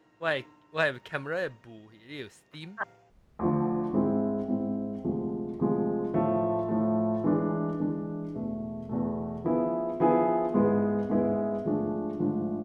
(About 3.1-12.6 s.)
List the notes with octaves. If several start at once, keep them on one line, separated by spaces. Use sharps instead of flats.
D2 D3 F3
G#2 G#3 C4 E4
G#2 G#3 C4 E4
D2 C3 F3 G#3
D2 C3 F3 G#3
A2 F3 A3
A2 F3 A3
E3 G#3 D4
E3 G#3 D4
E2 B2 A3
E2 B2 A3
F3 B3 E4 G#4
F3 B3 E4 G#4
G#2 G#3 B3 E4 G#4
G#2 G#3 B3 E4 G#4
G#2 F3 A3 D4 G#4
G#2 F3 A3 D4 G#4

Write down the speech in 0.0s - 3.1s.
我系我系 camera 嘅布，呢条 steam，